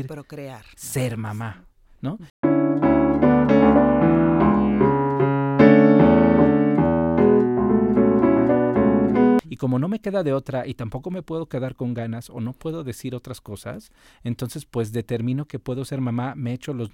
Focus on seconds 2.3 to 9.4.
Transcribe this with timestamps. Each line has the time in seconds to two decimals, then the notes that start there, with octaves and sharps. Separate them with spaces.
2.43 D3 C#4 E4
2.82 D2 C#4 E4
3.22 D3 B3 D4
3.49 A3 C#4
3.62 D2
3.75 B3 D4
4.01 E3
4.40 C#2
4.81 C#3
5.20 C#3
5.59 D3 A3 C#4
5.99 E2
6.38 D3
6.78 E2
7.17 B2 G#3 B3
7.57 C#2
7.69 A3
7.96 B2 A3 C#4
8.22 C#4 E4
8.36 B2
8.49 B3 D4
8.75 C#2 A3 C#4
9.14 G#3 B3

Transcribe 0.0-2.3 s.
De procrear. Ser mamá. ¿No?